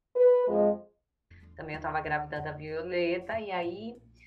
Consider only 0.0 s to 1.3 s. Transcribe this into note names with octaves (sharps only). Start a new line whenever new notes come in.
B4
F2 F3 G#3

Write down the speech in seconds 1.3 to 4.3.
Também eu estava grávida da Violeta, e aí